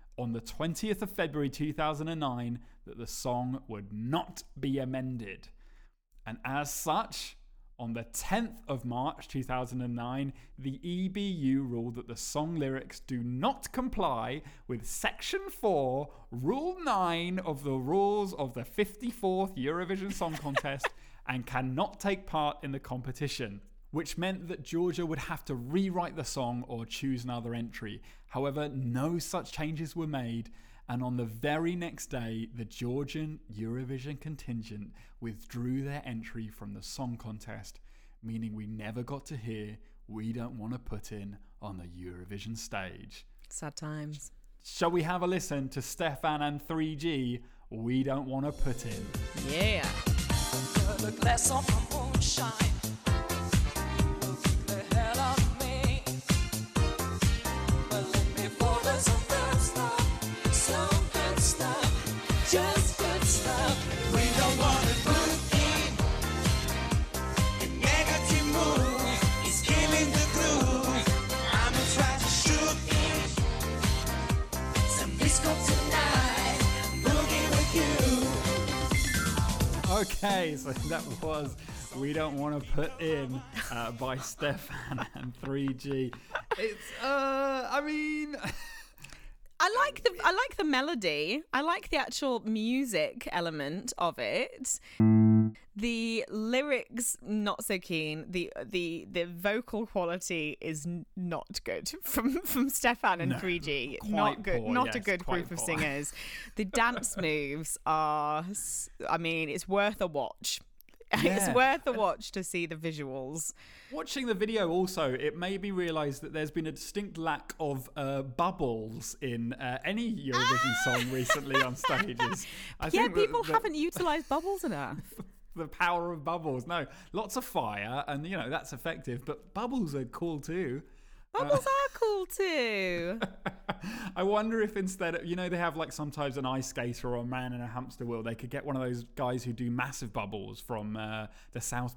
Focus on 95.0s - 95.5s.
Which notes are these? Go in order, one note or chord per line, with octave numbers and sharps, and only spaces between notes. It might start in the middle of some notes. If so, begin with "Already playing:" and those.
Already playing: A2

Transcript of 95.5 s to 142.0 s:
The lyrics not so keen. The the the vocal quality is not good from from Stephane and No, 3G. quite Not good. poor, not a good group of singers. The dance moves are. I mean, it's worth a watch. It's worth a watch to see the visuals. Watching the video also, it made me realise that there's been a distinct lack of uh, bubbles in uh, any Eurovision song recently on stages. I Yeah, think that- people that haven't utilised bubbles enough. The power of bubbles. No, lots of fire, and you know that's effective. But bubbles are cool too. Bubbles are cool too. I wonder if instead, of, you know, they have like sometimes an ice skater or a man in a hamster wheel. They could get one of those guys who do massive bubbles from uh, the South